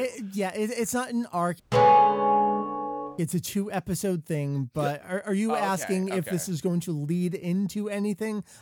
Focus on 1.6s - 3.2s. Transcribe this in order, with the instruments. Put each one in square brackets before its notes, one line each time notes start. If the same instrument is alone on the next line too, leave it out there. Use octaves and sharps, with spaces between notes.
[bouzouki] D3 B3 C#4 [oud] G#3 B4 C#5